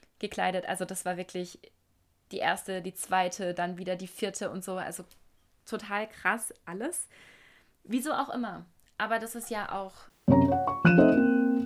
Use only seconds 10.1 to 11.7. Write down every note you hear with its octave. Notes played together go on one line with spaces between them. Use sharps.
F#2 C3 C#5 A#5
C#5 F#5
C#6
F3 F#6 D#7 E7
A3 C4 D#4 C5 D#5 E5
A#3 C4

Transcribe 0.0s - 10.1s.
gekleidet. Also das war wirklich die erste, die zweite, dann wieder die vierte und so. Also total krass alles. Wieso auch immer. Aber das ist ja auch